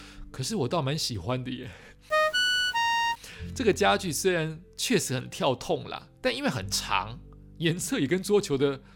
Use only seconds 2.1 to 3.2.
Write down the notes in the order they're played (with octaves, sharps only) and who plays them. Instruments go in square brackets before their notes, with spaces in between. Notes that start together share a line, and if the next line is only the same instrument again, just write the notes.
[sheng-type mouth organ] D#5
F#6
A#5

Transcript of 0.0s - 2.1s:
可是我倒蛮喜欢的耶。